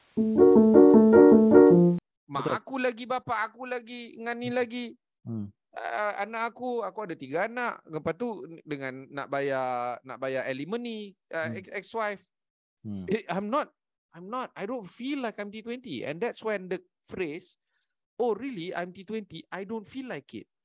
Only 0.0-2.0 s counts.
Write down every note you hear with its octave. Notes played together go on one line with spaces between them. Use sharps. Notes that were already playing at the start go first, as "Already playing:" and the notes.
A3
D4 F#4 A#4
A3
D4 F#4 A#4
A3
D4 F#4 A#4
A3
D4 F#4 A#4
F3